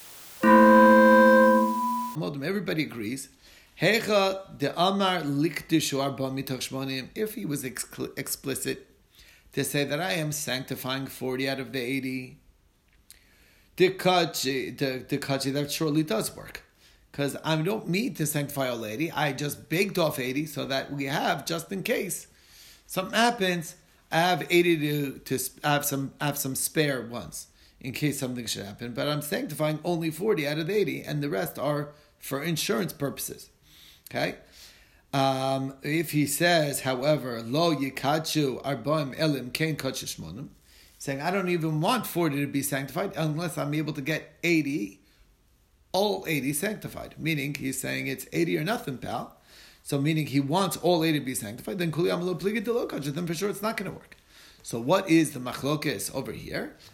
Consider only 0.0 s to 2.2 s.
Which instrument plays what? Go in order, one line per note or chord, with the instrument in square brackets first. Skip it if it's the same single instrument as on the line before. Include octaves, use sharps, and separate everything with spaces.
[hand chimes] A3 E4 [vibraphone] A#3 B5 [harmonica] C5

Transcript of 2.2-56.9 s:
Modim. Everybody agrees. Hecha de Amar likdishu arba mitoch shmonim. If he was explicit to say that I am sanctifying forty out of the eighty, the kachi, that surely does work, because I don't mean to sanctify a lady. I just baked off eighty so that we have just in case something happens. I have eighty to to I have some I have some spare ones in case something should happen. But I'm sanctifying only forty out of eighty, and the rest are for insurance purposes. Okay. Um, if he says, however, lo yikachu arbaim elim kain kachishmonim, saying I don't even want forty to be sanctified unless I'm able to get eighty, all eighty sanctified. Meaning he's saying it's eighty or nothing, pal. So meaning he wants all eighty to be sanctified. Then kuliyam lo pligi Then for sure it's not going to work. So what is the machlokes over here?